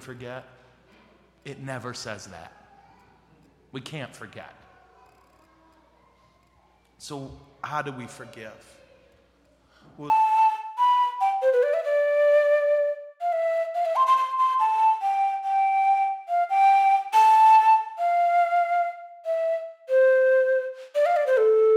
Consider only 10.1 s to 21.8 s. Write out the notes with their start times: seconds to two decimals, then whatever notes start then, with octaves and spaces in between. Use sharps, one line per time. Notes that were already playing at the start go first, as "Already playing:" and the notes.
Already playing: A5
10.79 B5
11.21 G5
11.42 C5
11.53 B4
11.63 D5
11.74 E5
11.84 D5
13.21 F5
13.33 E5
13.75 F5
13.85 E5
13.96 C6
14.07 C6
14.17 C6
14.39 C6
14.60 A5
15.02 G5
15.45 G5
16.29 F5
16.50 G5
17.14 A5
17.99 F5
19.26 E5
19.89 C5
20.95 D5
21.06 F5
21.17 D5
21.27 C5
21.37 A4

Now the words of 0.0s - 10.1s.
forget? It never says that. We can't forget. So, how do we forgive? Well,